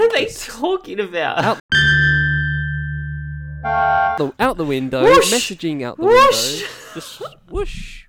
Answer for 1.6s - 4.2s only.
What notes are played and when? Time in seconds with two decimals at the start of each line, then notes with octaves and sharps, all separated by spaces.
1.72 D2 G6 A6
3.64 A3 F5 G5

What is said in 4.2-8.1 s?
the out the window, whoosh! messaging out the whoosh! window, just whoosh,